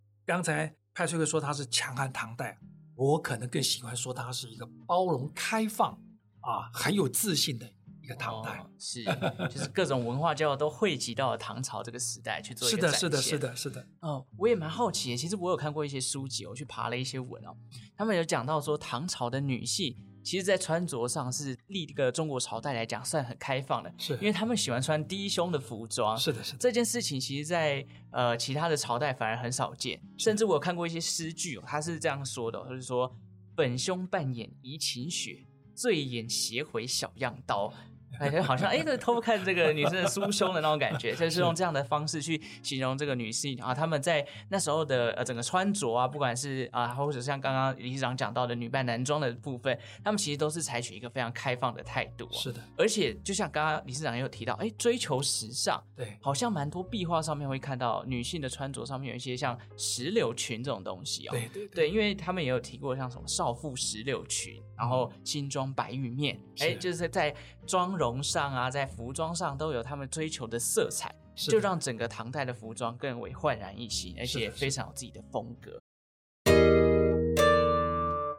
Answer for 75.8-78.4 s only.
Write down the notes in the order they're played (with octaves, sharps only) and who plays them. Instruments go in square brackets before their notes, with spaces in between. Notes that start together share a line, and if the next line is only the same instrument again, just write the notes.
[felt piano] E2 [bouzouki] G3 G#4 D#5 [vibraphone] A#4
[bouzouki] D3 D5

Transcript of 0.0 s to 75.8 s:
刚才派翠克说它是强悍唐代，我可能更喜欢说它是一个包容开放啊，很有自信的。一个唐代、哦、是，就是各种文化交流都汇集到了唐朝这个时代去做一个展现。是的，是的，是的，是的。哦，我也蛮好奇。其实我有看过一些书籍，我去爬了一些文哦。他们有讲到说，唐朝的女性其实，在穿着上是立这个中国朝代来讲算很开放的，是因为他们喜欢穿低胸的服装。是的，是的。这件事情，其实在，在呃其他的朝代反而很少见。甚至我有看过一些诗句哦，他是这样说的，他是说：“本胸半掩怡情雪，醉眼斜回小样刀。”哎，好像哎，这偷看这个女生的酥胸的那种感觉， 就是用这样的方式去形容这个女性啊。他们在那时候的呃整个穿着啊，不管是啊，或者像刚刚理事长讲到的女扮男装的部分，他们其实都是采取一个非常开放的态度。是的，而且就像刚刚理事长也有提到，哎，追求时尚，对，好像蛮多壁画上面会看到女性的穿着上面有一些像石榴裙这种东西哦。对对对，对，因为他们也有提过像什么少妇石榴裙，然后新装白玉面，哎，就是在妆容。容上啊，在服装上都有他们追求的色彩，就让整个唐代的服装更为焕然一新，而且非常有自己的风格。